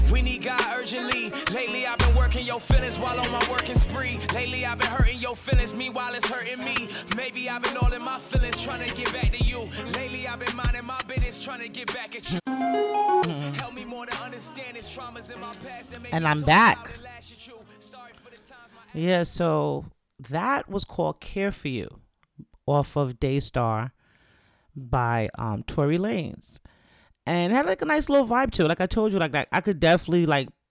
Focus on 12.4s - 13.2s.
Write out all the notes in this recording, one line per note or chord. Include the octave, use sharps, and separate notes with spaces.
C4
F5
G#4
G#5
F#4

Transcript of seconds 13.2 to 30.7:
Mm-hmm. Help me more to understand these traumas in my past. and I'm back. Yeah, so that was called Care for You off of Daystar by um, Tory Lanez and had like a nice little vibe to it. Like I told you, like that I could definitely like